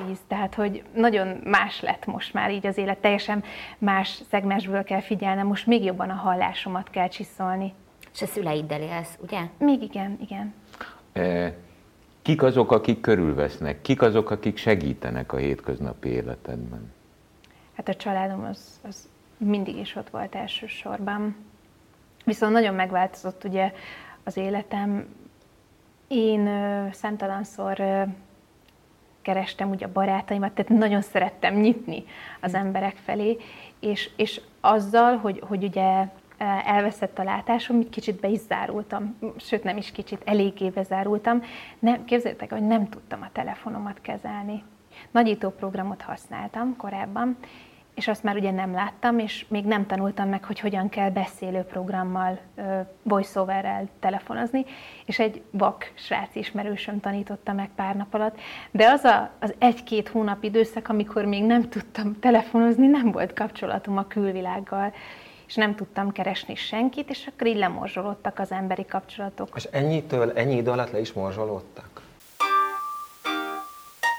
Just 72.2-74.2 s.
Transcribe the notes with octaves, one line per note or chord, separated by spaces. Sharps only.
D4 G4 D6
A#3 D#4 G4 D6
A#5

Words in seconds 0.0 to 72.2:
víz. Tehát, hogy nagyon más lett most már így az élet, teljesen más szegmensből kell figyelnem, most még jobban a hallásomat kell csiszolni. És a szüleiddel élsz, ugye? Még igen, igen. E, kik azok, akik körülvesznek? Kik azok, akik segítenek a hétköznapi életedben? Hát a családom az, az mindig is ott volt elsősorban. Viszont nagyon megváltozott ugye az életem. Én ö, számtalanszor ö, kerestem ugye a barátaimat, tehát nagyon szerettem nyitni az emberek felé, és, és azzal, hogy, hogy ugye elveszett a látásom, így kicsit be is zárultam, sőt nem is kicsit, eléggé bezárultam. Nem, képzeljétek, hogy nem tudtam a telefonomat kezelni. Nagyító programot használtam korábban, és azt már ugye nem láttam, és még nem tanultam meg, hogy hogyan kell beszélő programmal, voiceoverrel telefonozni, és egy vak srác ismerősöm tanította meg pár nap alatt, de az a, az egy-két hónap időszak, amikor még nem tudtam telefonozni, nem volt kapcsolatom a külvilággal, és nem tudtam keresni senkit, és akkor így lemorzsolódtak az emberi kapcsolatok. És ennyitől, ennyi idő alatt le is morzsolódtak?